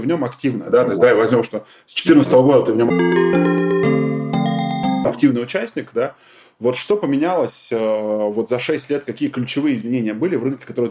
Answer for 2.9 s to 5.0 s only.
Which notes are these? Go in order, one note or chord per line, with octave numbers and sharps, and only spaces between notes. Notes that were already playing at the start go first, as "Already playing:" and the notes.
Already playing: F3 C4 A4
F4
F4
G4
F3 D4 C5
G4
G4
G4
D3 A3 C4 A4
D3 F3 A3 C4 G5
F5
G5
G5
G3 C4 G5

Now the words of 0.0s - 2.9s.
в нем активно, да, то есть, да, возьмем, что с 2014 года ты в нем